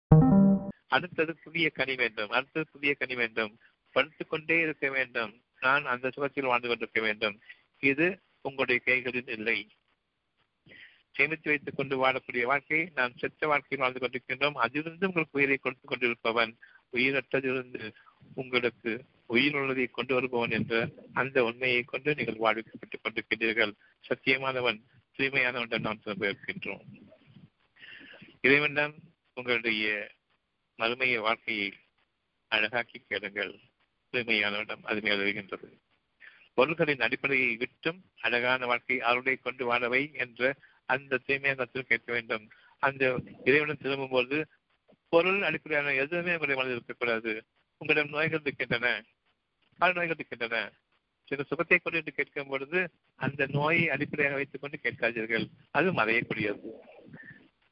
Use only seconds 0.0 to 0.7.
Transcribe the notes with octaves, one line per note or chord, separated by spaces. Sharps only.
D#3
C4
G3